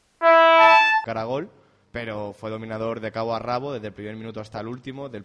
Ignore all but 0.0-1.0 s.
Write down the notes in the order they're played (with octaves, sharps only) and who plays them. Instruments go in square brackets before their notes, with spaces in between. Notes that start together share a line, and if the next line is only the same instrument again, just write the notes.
[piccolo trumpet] E4
[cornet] A5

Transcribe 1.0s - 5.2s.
cara a gol, pero fue dominador de cabo a rabo desde el primer minuto hasta el último del